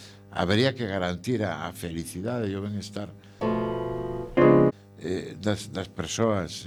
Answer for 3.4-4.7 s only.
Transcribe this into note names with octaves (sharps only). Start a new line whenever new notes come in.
B2 F3 A3
C#3 F3 G#3 B3 C4 D4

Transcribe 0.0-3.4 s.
habería que garantir a, a felicidade e o benestar